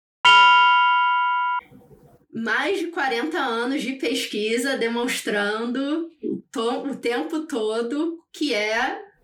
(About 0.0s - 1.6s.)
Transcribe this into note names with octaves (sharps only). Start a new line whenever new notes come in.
B5 F6 B6 C#7 F7 G7